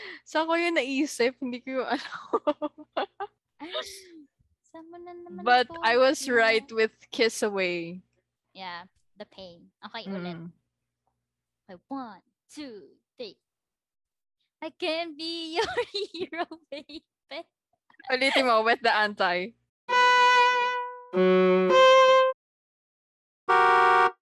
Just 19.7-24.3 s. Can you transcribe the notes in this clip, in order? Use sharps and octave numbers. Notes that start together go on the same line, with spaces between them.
B4
F#3
C5
F#4 G4 A#4